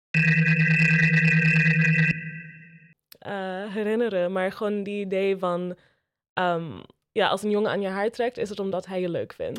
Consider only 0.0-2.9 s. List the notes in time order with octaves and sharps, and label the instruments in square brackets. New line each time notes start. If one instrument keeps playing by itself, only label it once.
[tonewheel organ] D#3 E3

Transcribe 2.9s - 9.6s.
eh, herinneren. Maar gewoon die idee van... ehm, ja, als een jongen aan je haar trekt, is het omdat hij je leuk vindt.